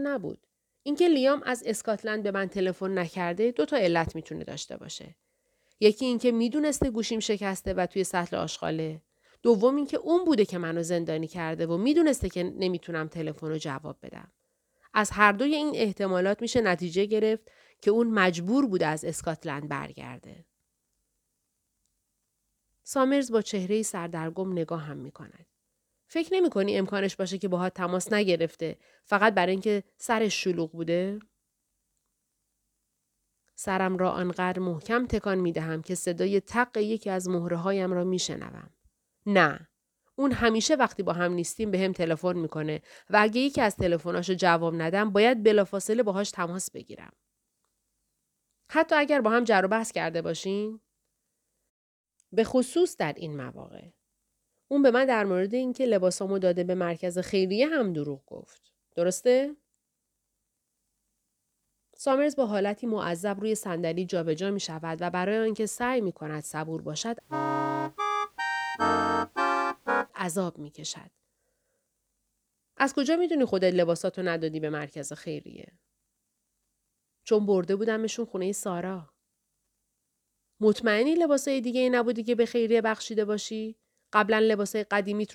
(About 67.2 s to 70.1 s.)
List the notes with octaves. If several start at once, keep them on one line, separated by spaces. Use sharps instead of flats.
C#3 D#4
G#4 D6
G5 A#5 G6
F#2 A#3 D#4 A4 G6
C#4 F4 G4 G5 A5 G6
G#3 B3 C#4 A#4 B4 C#5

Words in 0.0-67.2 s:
نبود. اینکه لیام از اسکاتلند به من تلفن نکرده دو تا علت می‌تونه داشته باشه. یکی اینکه می‌دونسته گوشیم شکسته و توی سطل آشغاله. دوم اینکه اون بوده که منو زندانی کرده و می‌دونسته که نمی‌تونم تلفن رو جواب بدم. از هر دوی این احتمالات میشه نتیجه گرفت که اون مجبور بوده از اسکاتلند برگرده. سامرز با چهره سردرگم نگاه هم می کند. فکر نمی کنی امکانش باشه که باهات تماس نگرفته فقط برای اینکه سرش شلوغ بوده؟ سرم را آنقدر محکم تکان می دهم که صدای تق یکی از مهره هایم را می شنوم. نه. اون همیشه وقتی با هم نیستیم به هم تلفن می‌کنه و اگه یکی از تلفناشو جواب ندم باید بلافاصله باهاش تماس بگیرم. حتی اگر با هم جر و بحث کرده باشیم به خصوص در این مواقع اون به من در مورد اینکه لباسامو داده به مرکز خیریه هم دروغ گفت. درسته؟ سامرز با حالتی معذب روی صندلی جابجا می شود و برای آنکه سعی می کند صبور باشد